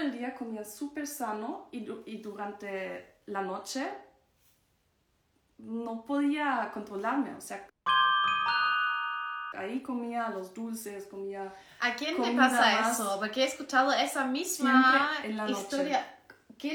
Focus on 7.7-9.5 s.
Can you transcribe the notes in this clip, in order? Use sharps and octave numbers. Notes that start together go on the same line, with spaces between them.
C6 D6 G6 G#6 D#7 G7
D#6 D#7
A#5 D#6 F#6 F7